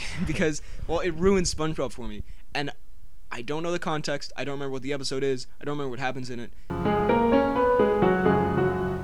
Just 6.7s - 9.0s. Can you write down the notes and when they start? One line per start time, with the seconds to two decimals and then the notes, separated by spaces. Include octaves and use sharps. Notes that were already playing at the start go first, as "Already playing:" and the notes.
Already playing: F#2 C#3 F3
6.85 G#3 G#4
7.09 A#3 A#4
7.32 C#4 C#5
7.55 B3 B4
7.79 G#3 G#4
8.02 F#3 F#4
8.25 F#2 C#3 F3 G#3 G#4
8.57 F#3 F#4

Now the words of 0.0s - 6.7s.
because well, it ruined SpongeBob for me, and I don't know the context. I don't remember what the episode is. I don't remember what happens in it.